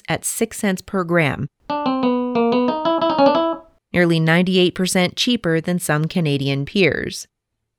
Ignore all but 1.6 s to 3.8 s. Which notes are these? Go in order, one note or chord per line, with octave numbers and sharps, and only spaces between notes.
D4
C4
B3
A#3
B3
D#4
E4
E4
D#4
C#4
D4
E4